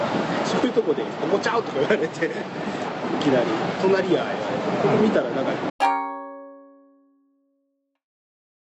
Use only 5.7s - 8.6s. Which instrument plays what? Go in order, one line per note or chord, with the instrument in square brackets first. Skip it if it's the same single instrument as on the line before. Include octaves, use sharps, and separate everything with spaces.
[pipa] C#4 G4 A#4 C#5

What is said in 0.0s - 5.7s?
すか、そういうとこで「ここちゃう」とか言われていきなり「隣や」言われて見たらなんか